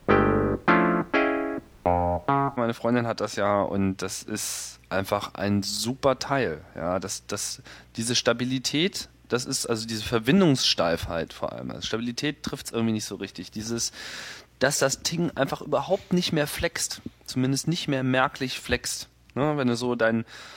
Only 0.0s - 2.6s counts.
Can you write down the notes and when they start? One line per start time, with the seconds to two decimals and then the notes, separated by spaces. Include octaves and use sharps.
0.09 G1 G#3 A3 G4 G5
0.68 F3 A3 C#4 D4 E4 F4
1.14 C#4 E4 G#4 D#5 F5 G5
1.86 F2
2.28 C#3